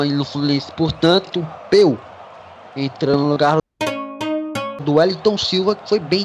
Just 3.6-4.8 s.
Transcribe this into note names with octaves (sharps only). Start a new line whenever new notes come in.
D#4
C#4
D#4
C#4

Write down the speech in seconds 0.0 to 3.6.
aí no Fluminense, portanto, Peu entrando no lugar